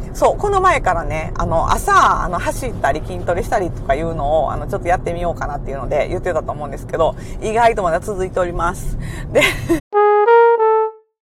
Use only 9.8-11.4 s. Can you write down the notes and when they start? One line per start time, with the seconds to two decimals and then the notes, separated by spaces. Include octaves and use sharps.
9.94 G#4
10.26 A#4
10.58 A4